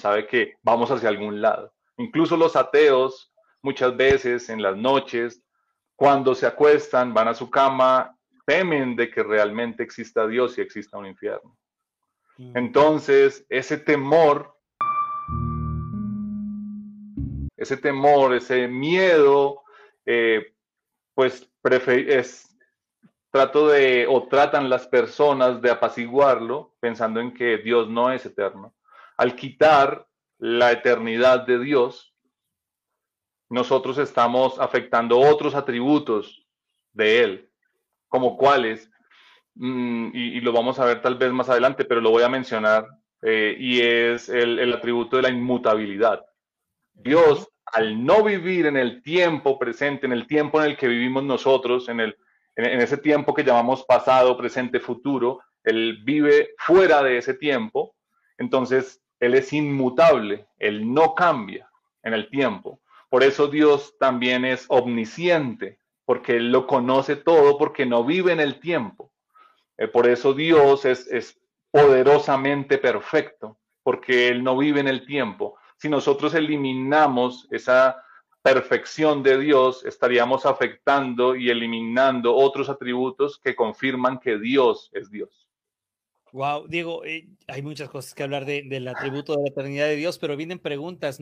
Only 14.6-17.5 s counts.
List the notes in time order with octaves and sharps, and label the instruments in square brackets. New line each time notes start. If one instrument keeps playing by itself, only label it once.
[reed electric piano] D6
[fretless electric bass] D#2 A#2
G#3
D1 C#2 C#4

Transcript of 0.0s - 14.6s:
sabe que vamos hacia algún lado. Incluso los ateos muchas veces en las noches, cuando se acuestan, van a su cama, temen de que realmente exista Dios y exista un infierno. Mm. Entonces, ese temor,